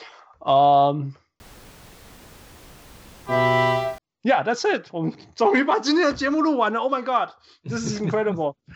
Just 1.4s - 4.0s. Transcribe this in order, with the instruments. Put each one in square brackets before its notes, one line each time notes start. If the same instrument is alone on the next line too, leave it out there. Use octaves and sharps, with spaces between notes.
[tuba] B2 [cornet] G4 [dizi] E5 [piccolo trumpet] B5